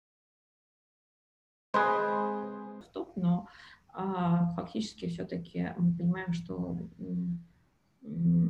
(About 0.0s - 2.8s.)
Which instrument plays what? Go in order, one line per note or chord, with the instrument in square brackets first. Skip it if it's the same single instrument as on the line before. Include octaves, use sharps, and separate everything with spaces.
[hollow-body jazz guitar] G#3 C4 C6 [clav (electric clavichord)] G#4 B4 C5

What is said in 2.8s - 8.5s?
в топ, но а, фактически все-таки мы понимаем, что